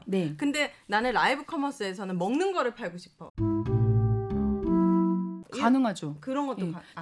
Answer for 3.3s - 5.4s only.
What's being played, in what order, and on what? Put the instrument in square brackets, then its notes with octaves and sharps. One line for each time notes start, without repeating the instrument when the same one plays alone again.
[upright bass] G#2 [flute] E4
[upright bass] A1 B2 [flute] G4
[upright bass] C#2
[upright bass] F#3 A#3 [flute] E4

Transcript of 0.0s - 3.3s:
네. 근데 나는 라이브 커머스에서는 먹는 거를 팔고 싶어.